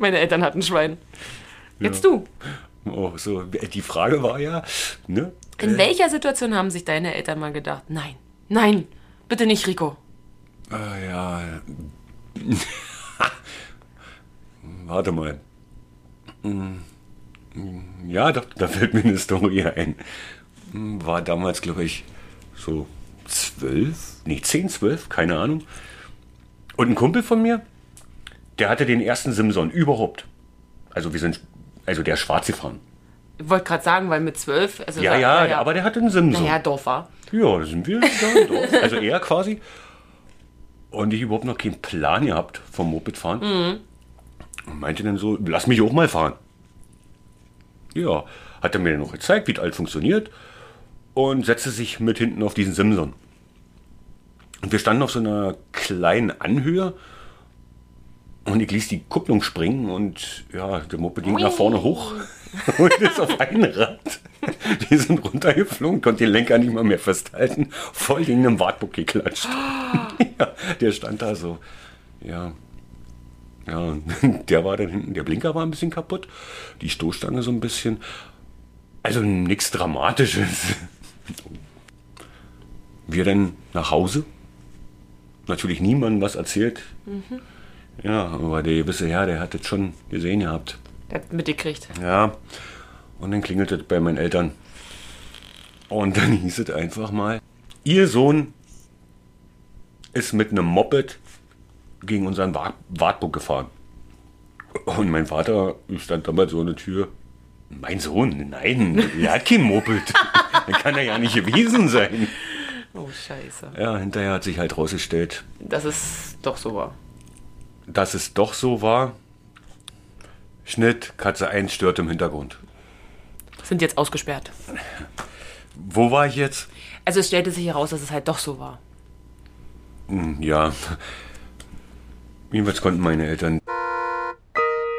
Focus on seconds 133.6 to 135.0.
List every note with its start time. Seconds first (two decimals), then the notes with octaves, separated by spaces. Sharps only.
133.68 F4 A#4 B4
134.56 A#4 D#5 D#6 B6